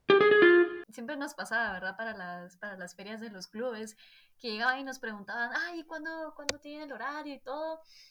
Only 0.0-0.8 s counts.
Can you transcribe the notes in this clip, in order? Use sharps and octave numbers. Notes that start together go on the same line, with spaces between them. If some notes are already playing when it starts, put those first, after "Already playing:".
G4
G#4
G#4
F4